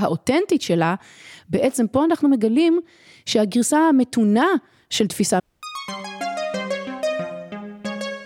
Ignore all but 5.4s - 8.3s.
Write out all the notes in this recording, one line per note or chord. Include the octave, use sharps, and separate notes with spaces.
D#6
C#6
G3 C6
G#5
C#4 F5
D#5
G3 C5
C#5
C4
D#5
F3
G#3
G#3 C#5
C#5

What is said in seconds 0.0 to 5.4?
האותנטית שלה, בעצם פה אנחנו מגלים שהגרסה המתונה של תפיסה